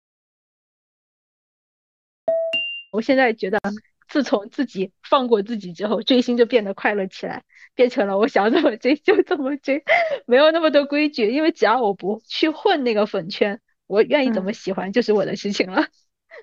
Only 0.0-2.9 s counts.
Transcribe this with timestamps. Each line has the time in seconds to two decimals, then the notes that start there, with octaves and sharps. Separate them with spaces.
2.28 E5
2.53 F7